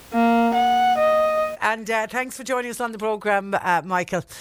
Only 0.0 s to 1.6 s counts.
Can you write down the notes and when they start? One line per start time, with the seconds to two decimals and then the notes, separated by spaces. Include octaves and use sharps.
0.14 A#3
0.54 F#5
0.98 D#5